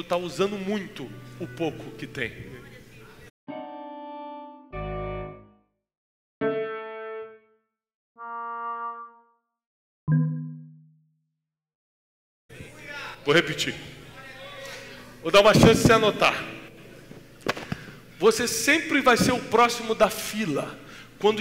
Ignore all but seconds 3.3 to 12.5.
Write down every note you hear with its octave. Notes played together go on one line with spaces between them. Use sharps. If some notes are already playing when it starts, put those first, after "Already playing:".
C4 D4 D#4 F#5
G#1 F#4 D5
A3
A#3
D#3 B3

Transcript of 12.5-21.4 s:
Vou repetir. Vou dar uma chance de você anotar. Você sempre vai ser o próximo da fila quando